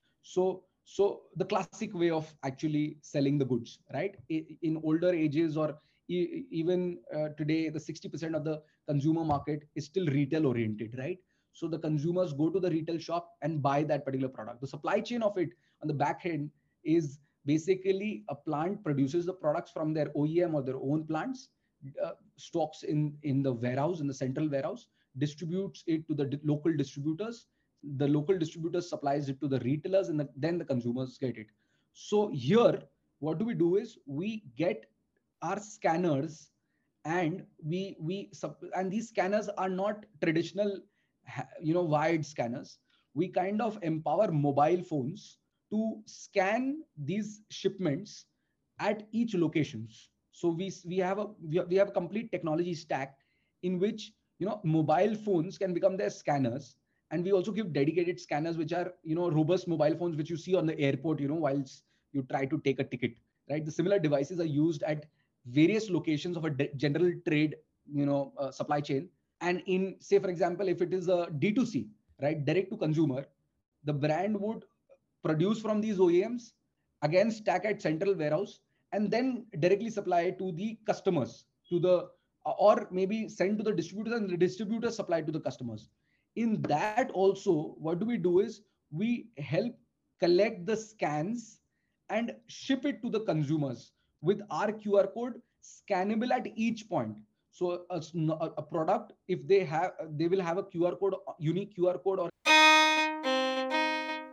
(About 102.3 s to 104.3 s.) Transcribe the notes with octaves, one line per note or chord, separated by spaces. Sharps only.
D#4 D#6
C4
D#4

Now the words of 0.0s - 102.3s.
So, so the classic way of actually selling the goods, right? In older ages or even uh, today, the 60% of the consumer market is still retail oriented, right? So the consumers go to the retail shop and buy that particular product. The supply chain of it on the back end is basically a plant produces the products from their OEM or their own plants uh, stocks in in the warehouse in the central warehouse distributes it to the di- local distributors. The local distributors supplies it to the retailers and the, then the consumers get it. So here what do we do is we get our scanners and we we and these scanners are not traditional you know wired scanners. We kind of empower mobile phones to scan these shipments at each locations so we, we have a we have a complete technology stack in which you know mobile phones can become their scanners. And we also give dedicated scanners which are you know robust mobile phones which you see on the airport you know whilst you try to take a ticket right? The similar devices are used at various locations of a de- general trade you know uh, supply chain. And in say for example if it is a d2c right direct to consumer the brand would produce from these oems again stack at central warehouse and then directly supply to the customers to the or maybe send to the distributors and the distributors supply to the customers. In that also what do we do is we help collect the scans and ship it to the consumers with our qr code scannable at each point. So a, a, product if they have they will have a qr code unique qr code or